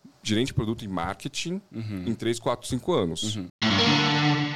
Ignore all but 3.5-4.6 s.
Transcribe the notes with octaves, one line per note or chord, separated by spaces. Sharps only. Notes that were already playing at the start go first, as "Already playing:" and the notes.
A2
G2
A#3
D3